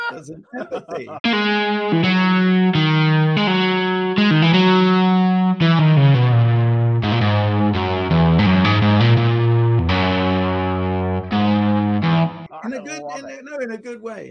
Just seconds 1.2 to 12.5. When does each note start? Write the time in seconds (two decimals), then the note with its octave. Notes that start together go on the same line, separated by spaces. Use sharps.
1.25 A#3
1.33 G#3
1.92 E3
2.03 F#3
2.75 D#3
3.37 G#3
3.47 F#3
4.18 G#3
4.31 D#3
4.42 E3
4.53 F#3
5.61 E3
5.79 D#3
5.97 C#3
6.14 B2
6.32 A#2
7.03 G#2
7.12 A#2
7.21 G#2
7.75 F#2
8.11 E2
8.39 G#2
8.46 F#2
8.65 G#2
8.82 G#2
9.01 A#2
9.17 A#2
9.79 E2
9.89 F#2
11.32 G#2
12.03 E2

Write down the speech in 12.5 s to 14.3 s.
in a good, I in a, no, in a good way.